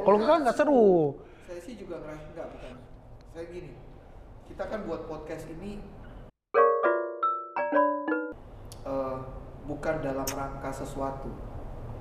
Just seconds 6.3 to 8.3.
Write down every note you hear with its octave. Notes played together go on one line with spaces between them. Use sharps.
G#4 A#4 C#5 D5 F5 C#6
F4 F#4 B4 D5 E5 D6
E6
D5 G#5 A#5
D4 C#5 D5 B5
D#4 B4